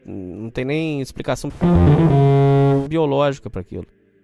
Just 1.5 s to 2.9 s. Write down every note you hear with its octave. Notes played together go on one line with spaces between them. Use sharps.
F3
F2
D3
E3
C#3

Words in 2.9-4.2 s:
biológica para aquilo.